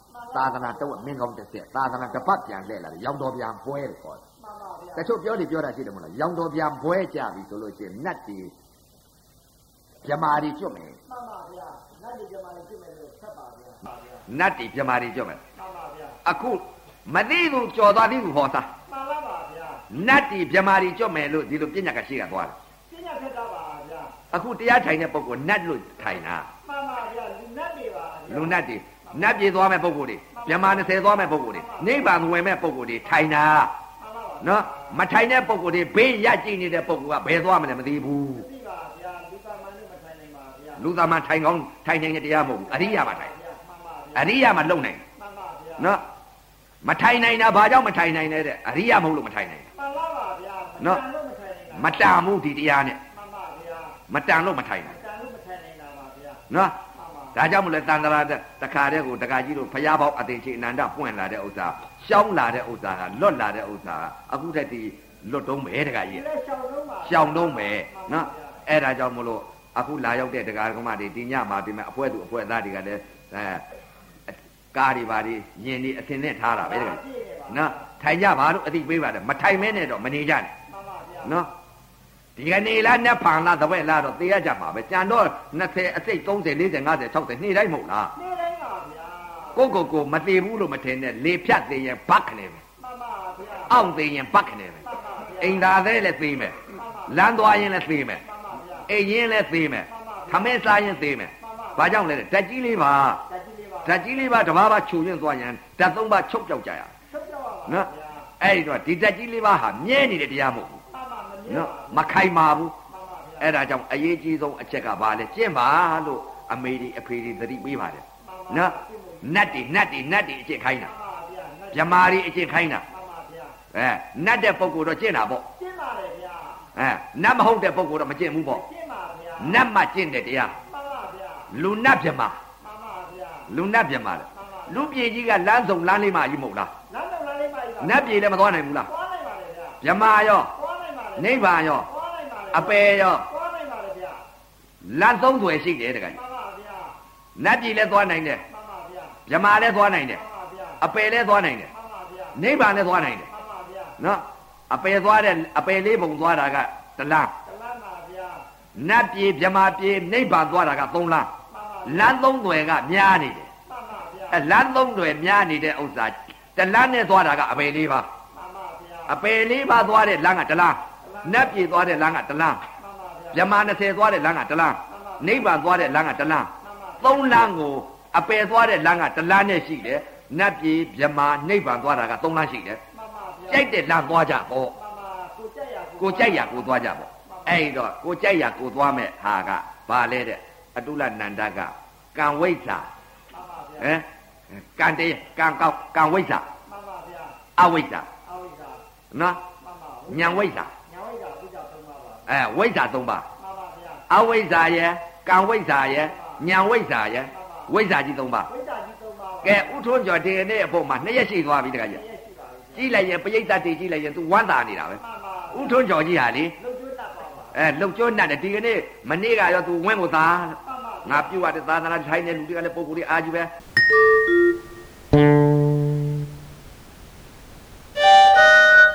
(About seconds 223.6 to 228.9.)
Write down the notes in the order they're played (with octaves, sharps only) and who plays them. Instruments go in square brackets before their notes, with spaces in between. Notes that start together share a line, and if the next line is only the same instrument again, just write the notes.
[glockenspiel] A#6
[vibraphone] A4 D6
F4
[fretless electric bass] D3
[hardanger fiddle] D5 G5
[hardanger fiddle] D#5 [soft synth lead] F#6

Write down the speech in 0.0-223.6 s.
သာသနာတော့မင်းကောင်းတစ်ဆက်သာသနာတပတ်ပြန်လှည့်လာတယ်ရောင်တော်ပြန်ပွဲလို့ခေါ်တယ်မှန်ပါဗျာတချို့ပြောနေပြောတာရှိတယ်မဟုတ်လားရောင်တော်ပြန်ပွဲကြပြီဆိုလို့ရှိရင်နတ်တီမြမာတွေကျွတ်မယ်မှန်ပါဗျာနတ်ဒီကမာလေးပြည့်မယ်လို့ဆက်ပါဗျာမှန်ပါဗျာနတ်တီမြမာတွေကျွတ်မယ်မှန်ပါဗျာအခုမသိဘူးကြော်သွားသေးဘူးဟောသားမှန်ပါပါဗျာနတ်တီမြမာတွေကျွတ်မယ်လို့ဒီလိုပြညာကရှိကသွားတယ်ပညာထက်တာပါဗျာအခုတရားထိုင်တဲ့ပုဂ္ဂိုလ်နတ်လို့ထိုင်တာမှန်ပါဗျာလူနတ်တွေပါဗျာလူနတ်တီနတ်ပြေသွားမဲ့ပုဂ္ဂိုလ်တွေ မြမာ20သွားမဲ့ပုဂ္ဂိုလ်တွေနိဗ္ဗာန်ဝင်မဲ့ပုဂ္ဂိုလ်တွေထိုင်တာ မှန်ပါပါနော်မထိုင်တဲ့ပုံကိုယ်တွေဘေးရကြည့်နေတဲ့ပုံကဘယ်သွားမလဲမသိဘူး သိပါဗျာလူကမှန်နဲ့မထိုင်နိုင်ပါဗျာ လူသားမှထိုင်ကောင်းထိုင်နေတဲ့တရားမဟုတ်ဘူးအရိယာမှထိုင်ဗျာမှန်ပါဗျာအရိယာမှလုံနိုင်မှန်ပါဗျာနော်မထိုင်နိုင်တာဘာကြောင့်မထိုင်နိုင်လဲတဲ့အရိယာမဟုတ်လို့မထိုင်နိုင်မှန်ပါပါဗျာနော်လို့မထိုင်နိုင်တာမတန်ဘူးဒီတရားနဲ့မှန်ပါဗျာမတန်လို့မထိုင်နိုင်တန်လို့မထိုင်နိုင်တာပါဗျာနော်မှန်ပါဒါကြောင့်မလဲတန်တရာတဲ့တခါတည်းကိုတခါကြီးတို့ဖျားပေါက်အသိချင်းအနန္တပွင့်လာတဲ့ဥစ္စာရှောင်းလာတဲ့ဥစ္စာကလွတ်လာတဲ့ဥစ္စာကအခုတည်းဒီလွတ်တုံးပဲတခါကြီးလက်ရှောင်းလုံးပါရှောင်းတုံးပဲနော်အဲ့ဒါကြောင့်မလို့အခုလာရောက်တဲ့တရားဓမ္မတွေဒီညမှာဒီမဲ့အဖွဲသူအဖွဲသားတွေကလည်းအဲကားတွေပါတွေယင်တွေအထင်နဲ့ထားတာပဲတကယ်နော်ထိုင်ကြပါလို့အသိပေးပါတယ်မထိုင်မဲနဲ့တော့မနေကြနဲ့မှန်ပါဗျာနော်ဒီကနေ့လားနတ်ဖန်လားတပည့်လားတော့သိရကြမှာပဲကြံတော့ 20အစိတ်30 40 50 60နေ့တိုင်းမဟုတ်လားနေတိုင်းပါဗျာ ကိုကိုကိုမသေးဘူးလို့မထင်နဲ့လေဖြတ်သေးရင်ဘတ်ခနဲ့ပဲမှန်ပါဗျာအောင့်သေးရင်ဘတ်ခနဲ့ပဲမှန်ပါဗျာအိမ်သာသေးလည်းသေးမယ်လမ်းသွားရင်လည်းသေးမယ်မှန်ပါဗျာအိမ်ရင်လည်းသေးမယ်ခမဲစားရင်သေးမယ်ဘာကြောင့်လဲတဲ့ဓာတ်ကြီးလေးပါဓာတ်ကြီးလေးပါဓာတ်ကြီးလေးပါတစ်ပါးပါခြုံရင်သွားရင်ဓာတ်သုံးပါချုပ်ပြောက်ကြရဆက်ပြောပါပါနော်ဗျာအဲ့ဒီတော့ဒီဓာတ်ကြီးလေးပါဟာမြဲနေတဲ့တရားမဟုတ်ဘူးမှန်ပါမမြင်နော်ပါမခိုင်ပါဘူးမှန်ပါဗျာအဲ့ဒါကြောင့်အရေးကြီးဆုံးအချက်ကဘာလဲကျင့်ပါလို့အမေဒီအဖေဒီသတိပေးပါတယ်နော်နတ်တွေနတ်တွေနတ်တွေအကျင့်ခိုင်းတာမှန်ပါဗျာမြမာတွေအကျင့်ခိုင်းတာမှန်ပါဗျာအဲနတ်တဲ့ပုဂ္ဂိုလ်တော့ကျင့်တာပေါ့ကျင့်ပါတယ်ဗျာအဲနတ်မဟုတ်တဲ့ပုဂ္ဂိုလ်တော့မကျင့်ဘူးပေါ့ကျင့်ပါဗျာနတ်မှကျင့်တဲ့တရားမှန်ပါဗျာလူနတ်မြမာမှန်ပါဗျာလူနတ်မြမာလေလူပြေကြီးကလမ်းစုံလမ်းလေးမှကြီးမဟုတ်လားလမ်းတော်လမ်းလေးပါကြီးပါနတ်ပြေလည်းမသွားနိုင်ဘူးလားသွားနိုင်ပါလေဗျာမြမာရောသွားနိုင်ပါလေနိဗ္ဗာန်ရောသွားနိုင်ပါလေအပေရောသွားနိုင်ပါလေဗျာလမ်းသုံးသွယ်ရှိတယ်တကယ်မှန်ပါဗျာနတ်ပြေလည်းသွားနိုင်တယ်မှန်ပါဗျာမြမာလည်းသွားနိုင်တယ်မှန်ပါဗျာအပေလည်းသွားနိုင်တယ်မှန်ပါဗျာနိဗ္ဗာန်လည်းသွားနိုင်တယ်မှန်ပါဗျာနော်အပေသွားတဲ့အပေလေးပုံသွားတာကတလန်းတလန်းပါဗျာနတ်ပြေမြမာပြေနိဗ္ဗာန်သွားတာကသုံးလန်းမှန်ပါလမ်းသုံးသွယ်ကများနေတယ်မှန်ပါဗျာအဲလမ်းသုံးသွယ်များနေတဲ့ဥစ္စာတလန်းနဲ့သွားတာကအပေလေးပါမှန်ပါဗျာအပေလေးပါသွားတဲ့လမ်းကတလန်း နတ်ပြေသွားတဲ့လမ်းကတလန်းမှန်ပါဗျာမြမာ20သွားတဲ့လမ်းကတလန်း နိဗ္ဗာန်သွားတဲ့လမ်းကတလန်းမှန်ပါသုံးလမ်းကိုအပယ်သွားတဲ့လမ်းကတလမ်းနဲ့ရှိတယ်နတ်ပြည်မြမာနိဗ္ဗာန်သွားတာကသုံးလမ်းရှိတယ်မှန်ပါဗျာကြိုက်တဲ့လမ်းသွားကြပေါ့မှန်ပါကိုကြက်ရကိုကြိုက်ရကိုသွားကြပေါ့အဲ့တော့ကိုကြိုက်ရကိုသွားမဲ့ဟာကဘာလဲတဲ့အတုလနန္ဒကကံဝိဇ္ဇာမှန်ပါဗျာဟမ်ကံတရားကံကောက်ကံဝိဇ္ဇာမှန်ပါဗျာအဝိဇ္ဇာအဝိဇ္ဇာနော်မှန်ပါဉာဏ်ဝိဇ္ဇာညာဝိဇ္ဇာဝိဇ္ဇာသုံးပါပါအဲဝိဇ္ဇာ၃ပါးမှန်ပါဗျာအဝိဇ္ဇာယံကံဝိဇ္ဇာယံဉာဏ်ဝိဇ္ဇာယံ ဝိဇ္ဇာကြီး၃ပါးဝိဇ္ဇာကြီးသုံးပါပါကဲဥထုံးကျော်ဒီနေ့အဖို့မှာနှစ်ရက်ရှိသွားပြီတခါကြီးရဲ့ရှိပါပြီကြည့်လိုက်ရင်ပရိသတ်တွေကြည့်လိုက်ရင် तू ဝမ်းသာနေတာပဲမှန်ပါဥထုံးကျော်ကြီးဟာလေလုံကျွတ်တတ်ပါပါ အဲလုံကျွတ်နဲ့ဒီကနေ့ မနေ့ကရော तू ဝင်းကိုသားမှန်ပါ ငါပြုတ်ရတဲ့သာသနာထိုင်းတဲ့လူတွေကလည်းပုံကိုယ်တွေအားကြီးပဲ